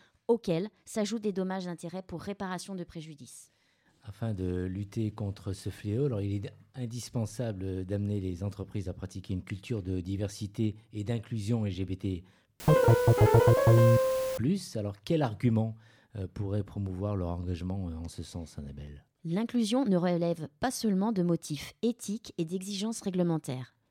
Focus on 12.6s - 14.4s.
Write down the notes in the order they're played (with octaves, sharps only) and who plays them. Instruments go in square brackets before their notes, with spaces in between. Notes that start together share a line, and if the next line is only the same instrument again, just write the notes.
[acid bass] D#3 [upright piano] C5
[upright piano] B4
A#4
[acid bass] A#2 [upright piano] B4
[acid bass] A#2
[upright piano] G#4
[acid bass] A2
[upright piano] A4
[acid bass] A#2 [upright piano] A#4
[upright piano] B4
[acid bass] A#2 [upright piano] C5
[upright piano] C#5
[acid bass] A#2 [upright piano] C5
[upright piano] C5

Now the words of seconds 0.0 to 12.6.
auxquels s'ajoutent des dommages d'intérêt pour réparation de préjudice. Afin de lutter contre ce fléau, il est indispensable d'amener les entreprises à pratiquer une culture de diversité et d'inclusion LGBT.